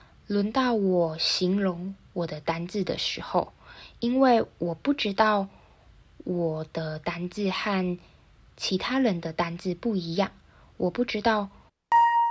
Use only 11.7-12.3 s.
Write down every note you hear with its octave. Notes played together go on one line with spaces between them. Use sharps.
A#5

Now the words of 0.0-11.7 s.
轮到我形容我的单字的时候，因为我不知道我的单字和其他人的单字不一样，我不知道